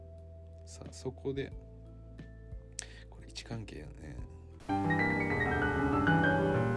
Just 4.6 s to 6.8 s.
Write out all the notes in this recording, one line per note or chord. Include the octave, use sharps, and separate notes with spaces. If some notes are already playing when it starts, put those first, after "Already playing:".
G2 G5
E3
A#6
A#3 B6
B6
G3
C#7
E1 B6
A#6
D2
G6
E1 F#6
C#3
G2 E6
E3 F#6
C#4 G6
G3
A#2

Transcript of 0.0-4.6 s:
さあそこでこれ位置関係ね